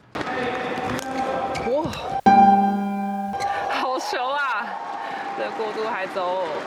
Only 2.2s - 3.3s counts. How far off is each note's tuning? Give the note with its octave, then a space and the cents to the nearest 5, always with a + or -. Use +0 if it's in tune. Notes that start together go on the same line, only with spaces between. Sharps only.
G3 +45 G5 +0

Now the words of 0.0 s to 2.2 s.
哇，